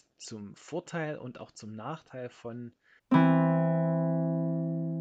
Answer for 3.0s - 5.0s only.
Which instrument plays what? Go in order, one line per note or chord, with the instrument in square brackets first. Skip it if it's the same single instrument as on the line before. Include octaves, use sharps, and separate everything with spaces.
[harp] E3 C4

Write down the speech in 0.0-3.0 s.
zum Vorteil und auch zum Nachteil von